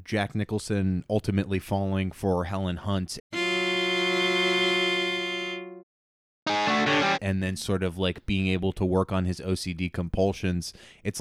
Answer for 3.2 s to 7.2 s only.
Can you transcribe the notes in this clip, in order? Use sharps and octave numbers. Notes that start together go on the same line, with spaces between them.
F#3 F4
D#4 G#4
A3 D4 F#4
D3 D4 G4 C#5
G3 C#4 G4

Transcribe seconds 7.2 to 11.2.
and then sort of like being able to work on his OCD compulsions. It's